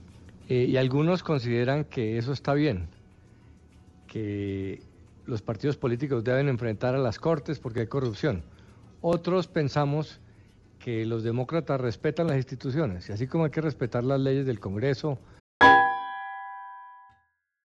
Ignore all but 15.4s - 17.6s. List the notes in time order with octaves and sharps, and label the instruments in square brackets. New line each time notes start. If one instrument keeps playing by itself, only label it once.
[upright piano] G5 B5 G#6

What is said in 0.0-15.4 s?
eh, y algunos consideran que eso está bien, que los partidos políticos deben enfrentar a las Cortes porque hay corrupción. Otros pensamos que los demócratas respetan las instituciones, y así como hay que respetar las leyes del Congreso,